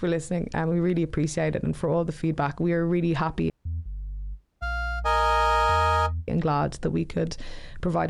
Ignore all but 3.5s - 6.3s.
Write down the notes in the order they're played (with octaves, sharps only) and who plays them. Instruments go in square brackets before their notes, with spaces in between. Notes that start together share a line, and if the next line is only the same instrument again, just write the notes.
[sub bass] E2
G1
[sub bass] A#1 [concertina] F5
[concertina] A#4 D#5 G#5
[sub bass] E2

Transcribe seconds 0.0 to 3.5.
for listening, and we really appreciate it, and for all the feedback. We are really happy